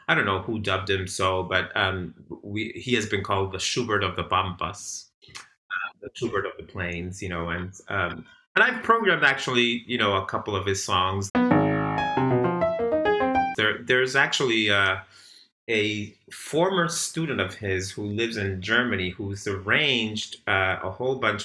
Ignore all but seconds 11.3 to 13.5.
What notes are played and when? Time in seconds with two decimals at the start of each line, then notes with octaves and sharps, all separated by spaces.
11.35 B3
11.51 G#1
11.98 G#5
12.17 C3
12.30 B2
12.44 F3
12.61 E5
12.79 A#3
12.92 D#4
13.05 G#4
13.20 C4
13.35 G5